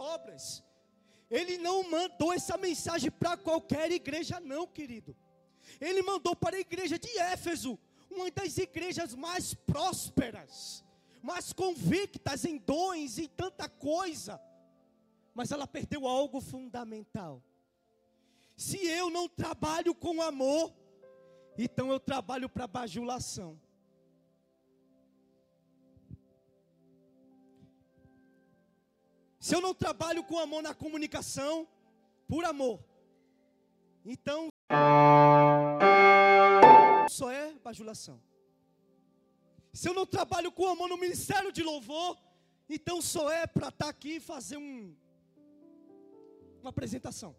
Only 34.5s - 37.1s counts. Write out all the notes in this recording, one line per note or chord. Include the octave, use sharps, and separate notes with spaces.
D3
G3
A5